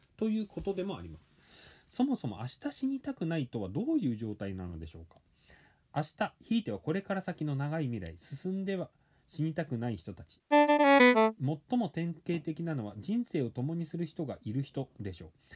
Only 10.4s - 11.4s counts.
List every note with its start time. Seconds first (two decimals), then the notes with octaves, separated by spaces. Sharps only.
10.52 D4
10.68 D4
10.79 D4
10.84 C#4
11.00 B3
11.16 A3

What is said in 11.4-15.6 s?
最も典型的なのは人生を共にする人がいる人でしょう。